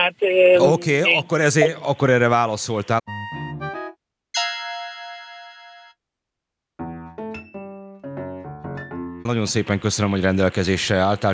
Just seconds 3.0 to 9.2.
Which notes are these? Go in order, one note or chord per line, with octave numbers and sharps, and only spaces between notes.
G#2 A#5
D#2 D3 F4
G4 D5 G5
E4 F#4 D#5 G#5
F5 A#5 E6 F#6 G#6 C7
E2
A3
E7
G3
C#3
F#2
D2
F#1
A6
F2